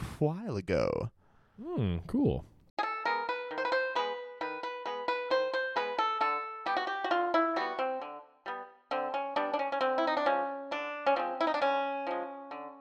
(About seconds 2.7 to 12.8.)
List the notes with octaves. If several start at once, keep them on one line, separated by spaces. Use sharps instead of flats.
G#4
A4
G#3 B3 A#4
B4
D#3
C5
B4
C5
G#3 B3 B4
D#3 B4
B4
G#3 B3 B4
B4
D#3 C5
C5
G#3 B3 B4
A4
D3 A4
G3 B3 G4
F#4
G4
F#4
D3 F4
E4
G3 B3 F#4
C4
D3
G3 B3
D3 C4
C#4
G3 B3 D4
D4
C#4
C#4
D3 C4
E4
D#4
D4
F3 G#3 C#4
D3 D4
C#4
F3 G#3 C4
E4
D#4
D4
D3 C#4
F3 G#3
D3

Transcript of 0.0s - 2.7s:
while ago. Hmm, cool.